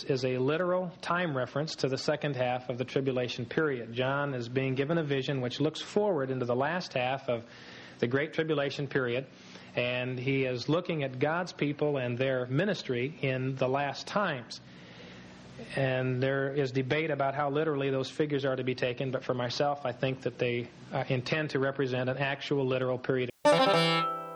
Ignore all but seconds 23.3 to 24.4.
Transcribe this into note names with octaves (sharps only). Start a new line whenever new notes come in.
D4
E3
C4
G3
E3